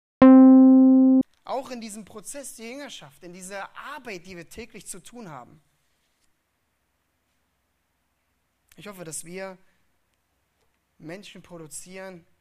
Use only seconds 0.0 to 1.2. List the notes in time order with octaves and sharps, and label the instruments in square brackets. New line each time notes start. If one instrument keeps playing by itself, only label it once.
[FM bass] C4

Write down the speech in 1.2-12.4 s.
Auch in diesem Prozess der Jüngerschaft, in dieser Arbeit, die wir täglich zu tun haben. Ich hoffe, dass wir Menschen produzieren,